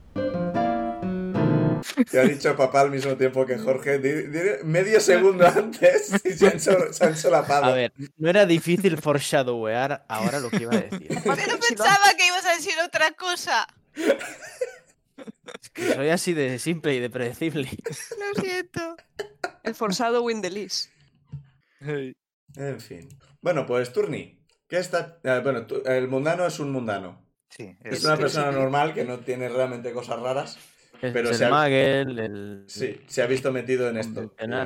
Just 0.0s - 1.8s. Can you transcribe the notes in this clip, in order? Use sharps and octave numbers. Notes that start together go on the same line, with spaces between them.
D4 C5
F3
A#3 E4 D5 F5
F#3
B2 D3 D#3 F3 A3 B3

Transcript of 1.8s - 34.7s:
Te ha dicho papá al mismo tiempo que Jorge. Di- di- medio segundo antes y se han, se han solapado. A ver, no era difícil foreshadowear ahora lo que iba a decir. Pero pensaba que ibas a decir otra cosa. Que soy así de simple y de predecible. Lo siento. El forzado win de Liz. En fin. Bueno, pues Turni. ¿Qué está...? eh, bueno, el mundano es un mundano. Sí, Es es- una sí, persona sí. normal que no tiene realmente cosas raras. Es Pero el se ha- Magel, el... Sí, se ha visto metido en esto.